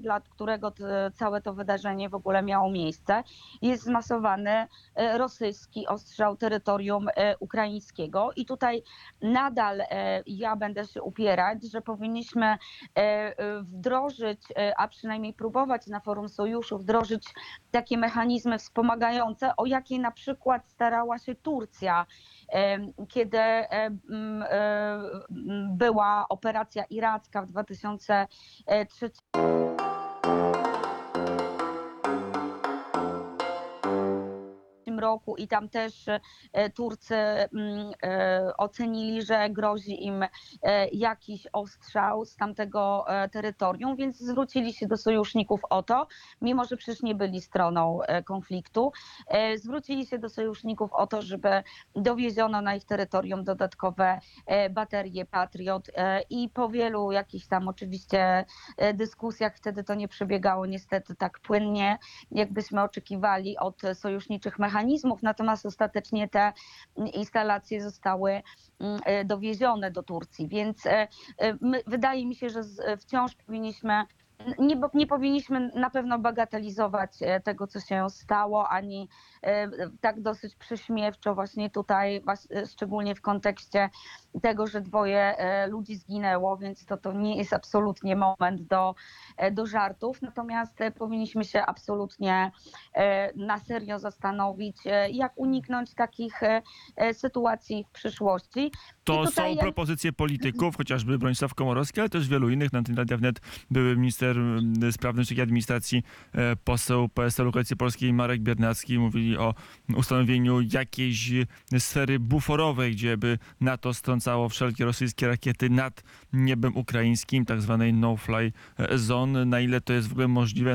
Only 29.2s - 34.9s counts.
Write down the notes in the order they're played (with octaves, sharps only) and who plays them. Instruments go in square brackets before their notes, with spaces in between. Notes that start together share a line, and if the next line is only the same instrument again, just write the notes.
[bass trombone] E2 [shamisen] F4
[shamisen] G4
[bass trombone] F2 [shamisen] G4
[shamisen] F4
A#3
A3
G3
[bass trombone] F2 [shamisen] F3
[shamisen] G3
F3
E3
[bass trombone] G2 [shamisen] C#3
[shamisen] D3
C#3
[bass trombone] F2 [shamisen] D3
[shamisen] F3
[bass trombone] G2 [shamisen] D3